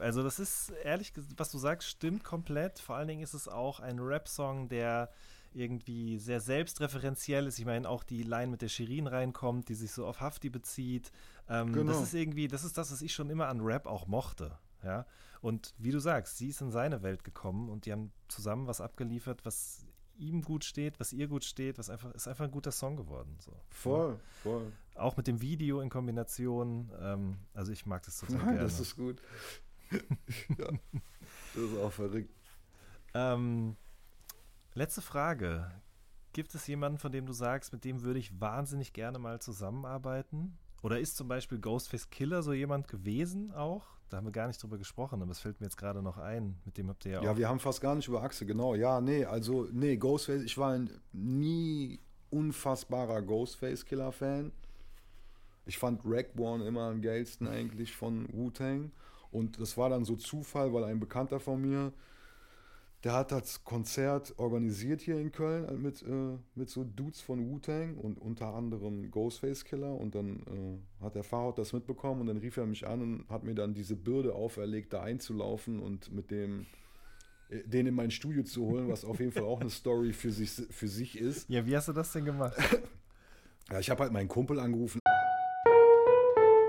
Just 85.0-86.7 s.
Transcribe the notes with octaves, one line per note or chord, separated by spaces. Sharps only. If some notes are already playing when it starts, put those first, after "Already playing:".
F#5
A#4
B4
A4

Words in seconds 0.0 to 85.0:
Also, das ist ehrlich, was du sagst, stimmt komplett. Vor allen Dingen ist es auch ein Rap-Song, der irgendwie sehr selbstreferenziell ist. Ich meine, auch die Line mit der Shirin reinkommt, die sich so auf Hafti bezieht. Ähm, genau. Das ist irgendwie, das ist das, was ich schon immer an Rap auch mochte. Ja, und wie du sagst, sie ist in seine Welt gekommen und die haben zusammen was abgeliefert, was ihm gut steht, was ihr gut steht, was einfach ist einfach ein guter Song geworden. So. Voll, voll. Auch mit dem Video in Kombination. Ähm, also ich mag das total Nein, gerne. Das ist gut. ja, das ist auch verrückt. Ähm, letzte Frage. Gibt es jemanden, von dem du sagst, mit dem würde ich wahnsinnig gerne mal zusammenarbeiten? Oder ist zum Beispiel Ghostface Killer so jemand gewesen auch? Da haben wir gar nicht drüber gesprochen, aber es fällt mir jetzt gerade noch ein. Mit dem habt ihr ja auch. Ja, wir haben fast gar nicht über Achse, genau. Ja, nee, also, nee, Ghostface, ich war ein nie unfassbarer Ghostface Killer-Fan. Ich fand One immer am geilsten eigentlich von Wu-Tang. Und das war dann so Zufall, weil ein Bekannter von mir der hat das Konzert organisiert hier in Köln mit, äh, mit so Dudes von Wu-Tang und unter anderem Ghostface Killer. Und dann äh, hat der Fahrhaut das mitbekommen und dann rief er mich an und hat mir dann diese Bürde auferlegt, da einzulaufen und mit dem äh, den in mein Studio zu holen, was auf jeden Fall auch eine Story für sich, für sich ist. Ja, wie hast du das denn gemacht? Ja, ich habe halt meinen Kumpel angerufen.